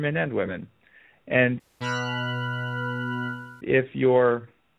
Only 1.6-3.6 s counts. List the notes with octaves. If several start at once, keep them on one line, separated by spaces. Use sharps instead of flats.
B2 B5 F6 F#6